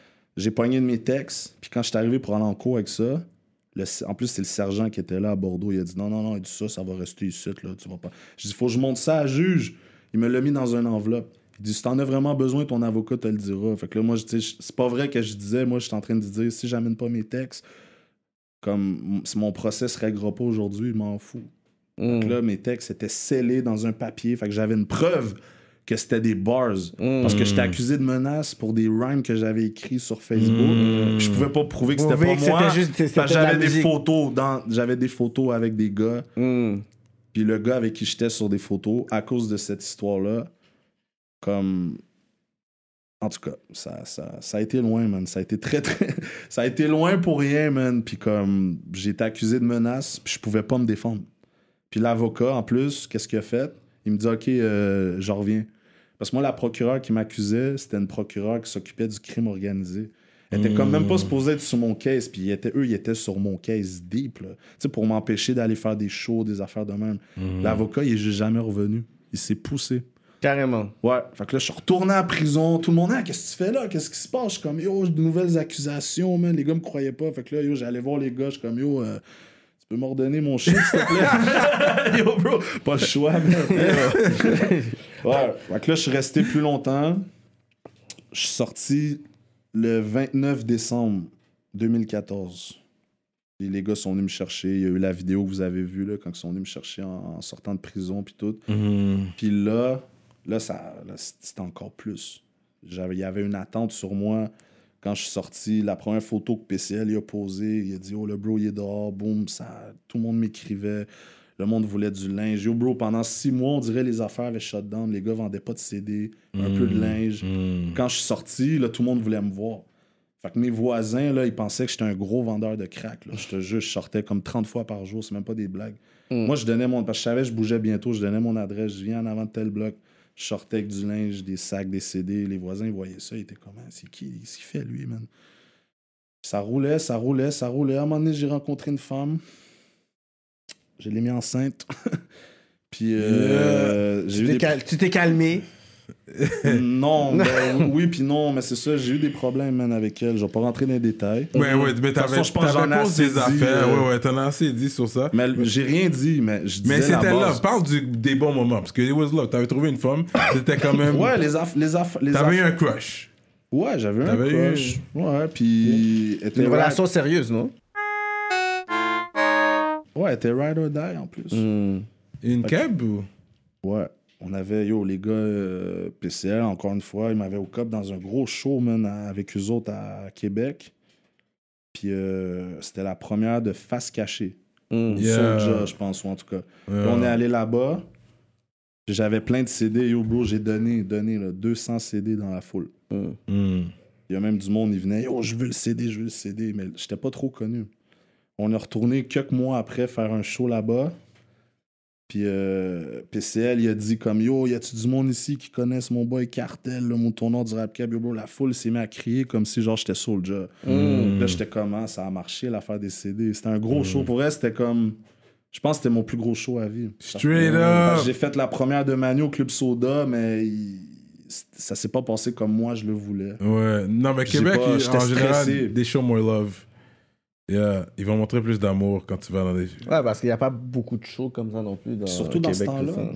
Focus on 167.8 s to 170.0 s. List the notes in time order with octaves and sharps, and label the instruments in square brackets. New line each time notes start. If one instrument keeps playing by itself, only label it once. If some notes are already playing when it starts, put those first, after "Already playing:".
[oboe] G#4
[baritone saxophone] F#4
[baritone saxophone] A2 [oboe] F4
[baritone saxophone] G#3 [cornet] D#4 [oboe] C#5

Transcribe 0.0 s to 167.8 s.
J'ai pogné de mes textes. Puis quand j'étais arrivé pour aller en cours avec ça, le- en plus, c'est le sergent qui était là à Bordeaux. Il a dit non, non, non, il dit ça, ça va rester ici, là. Tu vas pas. J'ai dit, faut que je monte ça à juge. Il me l'a mis dans une enveloppe. Il dit, si t'en as vraiment besoin, ton avocat te le dira. Fait que là, moi, je- c'est pas vrai que je disais, moi, j'étais en train de dire, si j'amène pas mes textes, comme si mon procès se réglera pas aujourd'hui, je m'en fous. Mm. Fait que là, mes textes étaient scellés dans un papier. Fait que j'avais une preuve que c'était des bars. Parce que j'étais accusé de menaces pour des rhymes que j'avais écrits sur Facebook. Puis je pouvais pas prouver que c'était pas que moi. j'avais des musique. photos dans, j'avais des photos avec des gars. Mm. Puis le gars avec qui j'étais sur des photos, à cause de cette histoire-là, comme. En tout cas, ça, ça, ça a été loin, man. Ça a été très, très. ça a été loin pour rien, man. Puis comme, j'ai été accusé de menaces, puis je pouvais pas me défendre. Puis l'avocat, en plus, qu'est-ce qu'il a fait? Il me dit, OK, euh, je reviens. Parce que moi, la procureure qui m'accusait, c'était une procureure qui s'occupait du crime organisé. Elle était comme même pas supposée être sur mon case, puis ils étaient- eux, ils étaient sur mon case deep, là. Tu sais, pour m'empêcher d'aller faire des shows, des affaires de même. L'avocat, il est juste jamais revenu. Il s'est poussé. Carrément. Ouais, fait que là, je suis retourné à la prison. Tout le monde, ah, qu'est-ce que tu fais là? Qu'est-ce qui se passe? Je suis comme, yo, de nouvelles accusations, man. Les gars me croyaient pas. Fait que là, yo, j'allais voir les gars. Je suis comme, yo, euh, tu peux m'ordonner mon shit, s'il te plaît? yo, bro, pas le choix, man. ouais, que là, je suis resté plus longtemps. Je suis sorti le 29 décembre 2014. Puis les gars sont venus me chercher. Il y a eu la vidéo que vous avez vue, là, quand ils sont venus me chercher en, en sortant de prison, puis tout. Mhm. Puis là, là, ça, là, c'était encore plus. J'avais, il y avait une attente sur moi. Quand je suis sorti, la première photo que PCL il a posée, il a dit Oh, le bro, il est dehors, boum, ça, tout le monde m'écrivait. Le monde voulait du linge. Yo, bro, pendant six mois, on dirait les affaires avaient shut down. Les gars vendaient pas de CD, un peu de linge. Quand je suis sorti, là, tout le monde voulait me voir. Fait que mes voisins, là, ils pensaient que j'étais un gros vendeur de crack. Là. Je te jure, je sortais comme 30 fois par jour, c'est même pas des blagues. Moi, je donnais mon. Parce que je savais que je bougeais bientôt, je donnais mon adresse, je viens en avant de tel bloc, je sortais avec du linge, des sacs, des CD. Les voisins, ils voyaient ça, ils étaient comme, Ah, c'est qui Qu'est-ce qu'il fait, lui, man? Ça roulait, ça roulait, ça roulait. À un moment donné, j'ai rencontré une femme. Je l'ai mis enceinte. Puis, euh, j'ai eu Tu t'es des cal- Tu t'es calmé? Non, ben, oui, puis non, mais c'est ça, j'ai eu des problèmes, man, avec elle. Je vais pas rentrer dans les détails. Ouais, ouais, mais toute façon, t'avais posé assez des affaires. euh, Ouais, ouais, t'en as assez dit sur ça. Mais j'ai rien dit, mais je disais Mais c'était là. base. Parle du, des bons moments. Parce que it was love. T'avais trouvé une femme. C'était quand même. Ouais, les affaires. Les aff les T'avais eu un crush. Ouais, j'avais un T'avais eu- crush. Ouais, puis. Une ride- relation sérieuse, non?